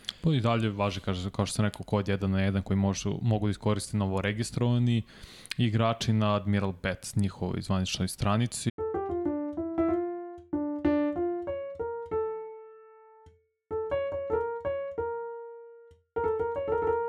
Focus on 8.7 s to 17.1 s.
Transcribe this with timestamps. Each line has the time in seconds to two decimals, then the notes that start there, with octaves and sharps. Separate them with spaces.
8.78 A4
8.94 G4
9.09 F4
9.25 D4
9.57 E4
9.78 E4
9.88 F4
10.53 D4
10.85 D4
11.16 F4
11.47 C#5
11.79 A#4
12.11 A4
13.71 A4
13.91 C#5
14.12 C#5
14.30 A4
14.33 A#4
14.65 C#5
14.98 A#4
16.16 A#4
16.24 A4
16.40 A#4
16.56 C#5
16.68 A4
16.72 A#4
16.82 A4
16.87 A#4